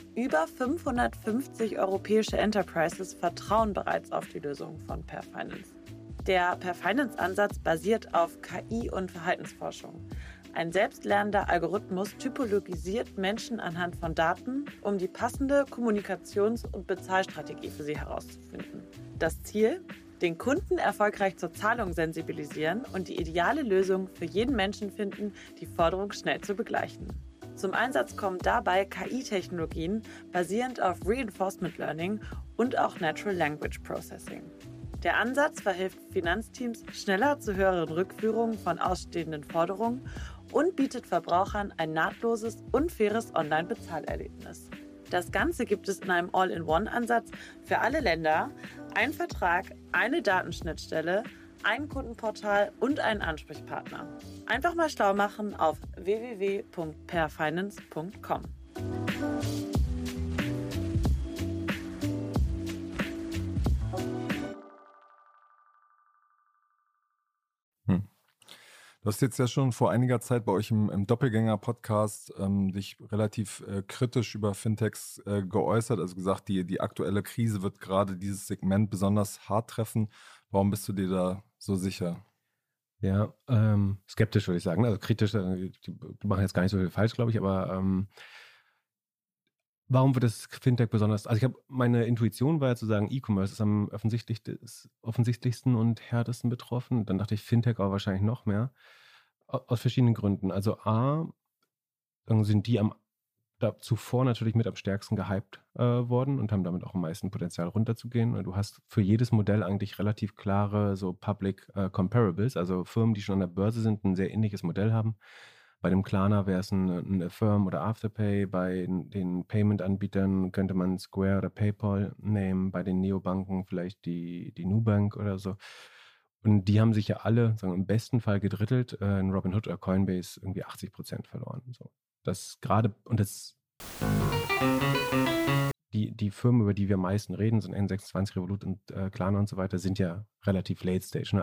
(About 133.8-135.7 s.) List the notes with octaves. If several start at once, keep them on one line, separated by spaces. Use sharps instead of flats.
G#1
G1
A#4
G4
C3
C#3
B4
C3
E4
C#3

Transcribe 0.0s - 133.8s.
Über 550 europäische Enterprises vertrauen bereits auf die Lösung von Perfinance. Der Perfinance-Ansatz basiert auf KI und Verhaltensforschung. Ein selbstlernender Algorithmus typologisiert Menschen anhand von Daten, um die passende Kommunikations- und Bezahlstrategie für sie herauszufinden. Das Ziel? Den Kunden erfolgreich zur Zahlung sensibilisieren und die ideale Lösung für jeden Menschen finden, die Forderung schnell zu begleichen. Zum Einsatz kommen dabei KI-Technologien basierend auf Reinforcement Learning und auch Natural Language Processing. Der Ansatz verhilft Finanzteams schneller zu höheren Rückführungen von ausstehenden Forderungen und bietet Verbrauchern ein nahtloses und faires Online-Bezahlerlebnis. Das Ganze gibt es in einem All-in-One-Ansatz für alle Länder, ein Vertrag, eine Datenschnittstelle, ein Kundenportal und einen Ansprechpartner. Einfach mal schlau machen auf www.perfinance.com. Hm. Du hast jetzt ja schon vor einiger Zeit bei euch im, im Doppelgänger-Podcast ähm, dich relativ äh, kritisch über Fintechs äh, geäußert, also gesagt, die, die aktuelle Krise wird gerade dieses Segment besonders hart treffen. Warum bist du dir da so sicher? Ja, ähm, skeptisch würde ich sagen. Also kritisch, äh, die machen jetzt gar nicht so viel falsch, glaube ich, aber ähm, warum wird das Fintech besonders? Also ich habe meine Intuition war ja zu sagen, E-Commerce ist am offensichtlich, offensichtlichsten und härtesten betroffen. Dann dachte ich, Fintech aber wahrscheinlich noch mehr. Aus verschiedenen Gründen. Also A, sind die am da zuvor natürlich mit am stärksten gehypt äh, worden und haben damit auch am meisten Potenzial runterzugehen. Und du hast für jedes Modell eigentlich relativ klare so Public äh, Comparables, also Firmen, die schon an der Börse sind, ein sehr ähnliches Modell haben. Bei dem Klarna wäre es ein, ein Affirm oder Afterpay. Bei den Payment-Anbietern könnte man Square oder PayPal nehmen. Bei den Neobanken vielleicht die, die Nubank oder so. Und die haben sich ja alle, sagen wir, im besten Fall gedrittelt, äh, in Robinhood oder Coinbase irgendwie 80 Prozent verloren. So. Das gerade, und das,